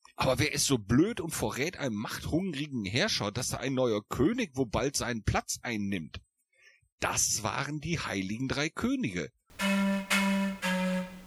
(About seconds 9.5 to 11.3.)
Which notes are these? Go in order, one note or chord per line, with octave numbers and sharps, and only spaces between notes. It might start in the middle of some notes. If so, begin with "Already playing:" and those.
G3
G3
F#3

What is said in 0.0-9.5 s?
Aber wer ist so blöd und verrät einem machthungrigen Herrscher, dass da ein neuer König wo bald seinen Platz einnimmt? Das waren die heiligen drei Könige